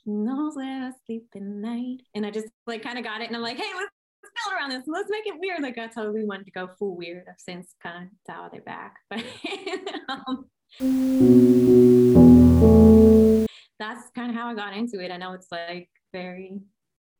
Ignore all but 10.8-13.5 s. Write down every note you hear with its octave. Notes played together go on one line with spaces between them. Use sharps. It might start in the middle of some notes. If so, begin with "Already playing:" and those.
Already playing: C4
B2
B2
E2
A3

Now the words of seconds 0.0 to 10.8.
He knows where I sleep at night. And I just like kind of got it. And I'm like, hey, let's build around this. Let's make it weird. Like I totally wanted to go full weird. I've since kind of dialed it back, but um,